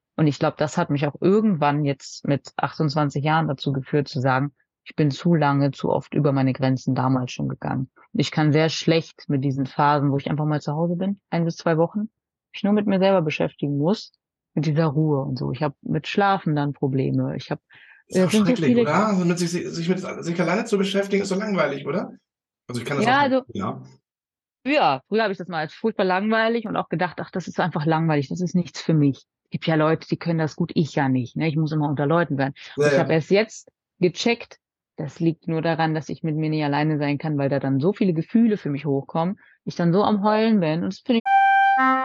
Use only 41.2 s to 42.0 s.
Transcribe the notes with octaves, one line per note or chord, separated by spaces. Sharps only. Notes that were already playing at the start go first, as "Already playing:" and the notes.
G5
C4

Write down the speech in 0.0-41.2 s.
Und ich glaube, das hat mich auch irgendwann jetzt mit 28 Jahren dazu geführt zu sagen, ich bin zu lange, zu oft über meine Grenzen damals schon gegangen. Ich kann sehr schlecht mit diesen Phasen, wo ich einfach mal zu Hause bin, ein bis zwei Wochen, ich nur mit mir selber beschäftigen muss, mit dieser Ruhe und so. Ich habe mit Schlafen dann Probleme. Ich habe ist doch schrecklich, so oder? Also mit sich, sich mit sich alleine zu beschäftigen, ist so langweilig, oder? Also ich kann das ja, auch. Also, ja. Ja, früher habe ich das mal als furchtbar langweilig und auch gedacht, ach, das ist einfach langweilig, das ist nichts für mich. Es gibt ja Leute, die können das gut, ich ja nicht. Ne? Ich muss immer unter Leuten werden. Ja, ich ja. habe erst jetzt gecheckt, das liegt nur daran, dass ich mit mir nicht alleine sein kann, weil da dann so viele Gefühle für mich hochkommen, ich dann so am Heulen bin und das finde